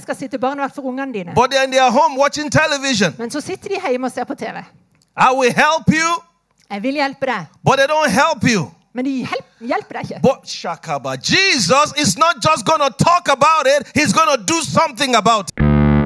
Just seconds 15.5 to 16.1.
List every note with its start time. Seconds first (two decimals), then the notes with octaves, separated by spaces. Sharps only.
15.60 D2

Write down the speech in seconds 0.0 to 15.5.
skal sitte barnevakt for ungene dine, but they're in their home watching television. men så sitter de hjemme og ser på TV. I will help you, Jeg vil hjelpe deg, but they don't help you. Men de hjelper deg ikke. But Shakaba, Jesus is not just going to talk about it, he's going to do something about